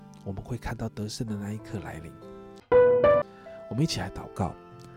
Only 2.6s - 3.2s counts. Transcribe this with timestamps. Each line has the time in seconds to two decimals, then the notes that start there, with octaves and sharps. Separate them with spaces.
2.72 B4
3.04 D5